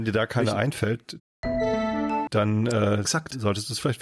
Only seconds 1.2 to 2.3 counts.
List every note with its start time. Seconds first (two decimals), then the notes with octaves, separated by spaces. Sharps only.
1.43 D#1 B3 E5
1.58 A4 B6
1.73 A3
1.93 D4
2.10 A5